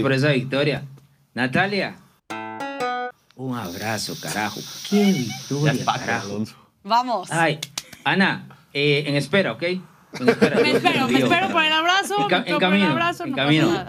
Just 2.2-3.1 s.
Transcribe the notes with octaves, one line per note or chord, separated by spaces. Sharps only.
A2
C#4
B3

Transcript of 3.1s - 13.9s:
un abrazo, carajo. Qué victoria, Packer, carajo. Alonso. Vamos. Ay, Ana, eh, en espera, ¿ok? En espera. Me espero, me espero por el abrazo. En ca- en por el camino, abrazo, en no camino.